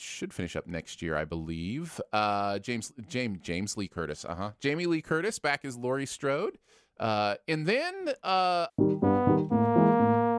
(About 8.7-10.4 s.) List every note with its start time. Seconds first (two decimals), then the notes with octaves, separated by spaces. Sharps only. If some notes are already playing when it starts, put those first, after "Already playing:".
8.78 D#3 G3
9.02 G2 B3
9.27 D#3 G3
9.51 A2 A#3
9.76 E3 G#3
9.99 A2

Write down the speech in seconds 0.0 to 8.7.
should finish up next year, I believe. Uh, James James James Lee Curtis, uh huh. Jamie Lee Curtis back as Laurie Strode, uh, and then uh,